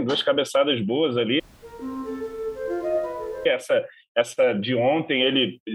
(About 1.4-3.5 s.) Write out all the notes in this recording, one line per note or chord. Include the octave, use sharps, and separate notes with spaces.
A#4
C4
A4
A4
C5
F4
D#5
B4
A4
C5